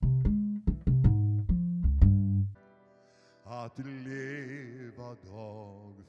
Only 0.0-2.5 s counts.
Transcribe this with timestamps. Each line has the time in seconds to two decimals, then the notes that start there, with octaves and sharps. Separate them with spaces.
0.02 C3
0.25 G#3
0.67 E3
0.87 C3
1.04 G#2
1.49 F3
1.84 C#2
2.01 G2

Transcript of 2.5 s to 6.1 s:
att leva dag